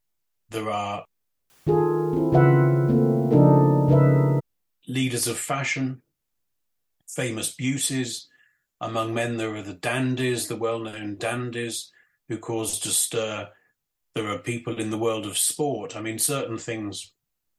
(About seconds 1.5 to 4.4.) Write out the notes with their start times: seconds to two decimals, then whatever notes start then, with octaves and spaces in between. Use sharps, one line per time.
1.67 D#3 F4 G#4 A4
2.13 C4 E4
2.32 C#3 E3 F4 B4 E5 F#5
2.89 A3 A#3 C4
3.31 C#3 F3 D4 D#4 A4 A#4
3.88 C#3 D#4 A#4 B4 E5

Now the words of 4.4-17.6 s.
leaders of fashion, famous beauties. Among men, there are the dandies, the well-known dandies who caused a stir. There are people in the world of sport. I mean, certain things